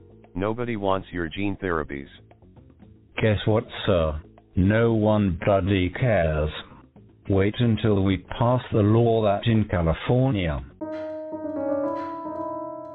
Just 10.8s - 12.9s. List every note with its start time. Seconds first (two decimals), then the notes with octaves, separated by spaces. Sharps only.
10.81 D#4
11.32 D#4
11.44 D4
11.56 C#4
11.68 D4
11.83 E4
12.25 D#4
12.35 E4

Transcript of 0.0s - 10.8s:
Nobody wants your gene therapies. Guess what, sir? No one bloody cares. Wait until we pass the law that in California,